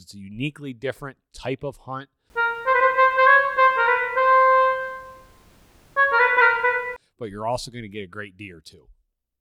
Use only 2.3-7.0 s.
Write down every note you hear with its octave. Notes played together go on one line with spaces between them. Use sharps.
A#4
C5
B4
C5
C5
C5
C#5
C5
A#4
B4
C5
C#5
A#4
B4
B4
A#4
B4